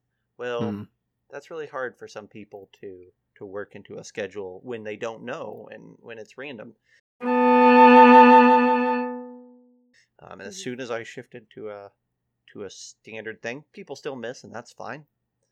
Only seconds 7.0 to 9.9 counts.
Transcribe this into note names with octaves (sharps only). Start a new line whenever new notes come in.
B3 A5